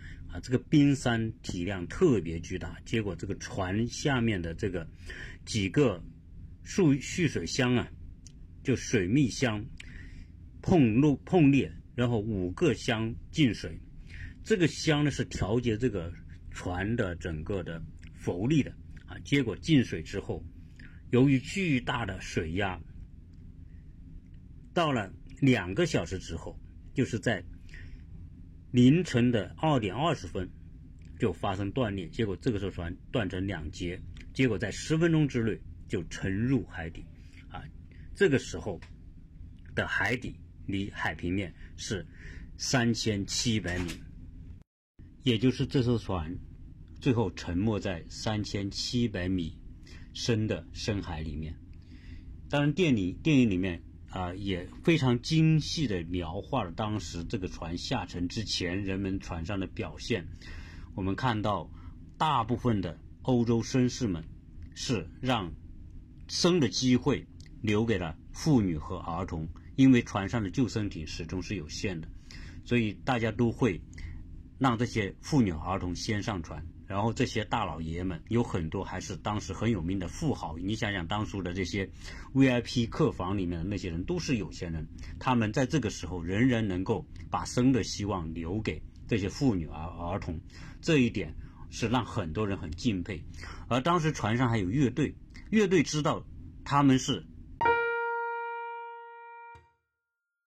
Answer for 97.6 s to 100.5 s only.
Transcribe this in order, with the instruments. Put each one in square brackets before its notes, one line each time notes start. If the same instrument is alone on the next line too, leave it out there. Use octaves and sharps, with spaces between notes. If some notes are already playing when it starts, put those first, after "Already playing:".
[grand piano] A#4 A#5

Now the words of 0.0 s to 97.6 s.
啊，这个冰山体量特别巨大，结果这个船下面的这个几个蓄蓄水箱啊，就水密箱。碰漏碰裂，然后五个箱进水，这个箱呢是调节这个船的整个的浮力的啊。结果进水之后，由于巨大的水压，到了两个小时之后，就是在凌晨的二点二十分就发生断裂，结果这个时候船断成两截，结果在十分钟之内就沉入海底啊。这个时候的海底。离海平面是三千七百米，也就是这艘船最后沉没在三千七百米深的深海里面。当然，电影电影里面啊也非常精细的描画了当时这个船下沉之前人们船上的表现。我们看到大部分的欧洲绅士们是让生的机会留给了妇女和儿童。因为船上的救生艇始终是有限的，所以大家都会让这些妇女儿童先上船，然后这些大老爷们有很多还是当时很有名的富豪。你想想，当初的这些 VIP 客房里面的那些人都是有钱人，他们在这个时候仍然能够把生的希望留给这些妇女儿儿童，这一点是让很多人很敬佩。而当时船上还有乐队，乐队知道他们是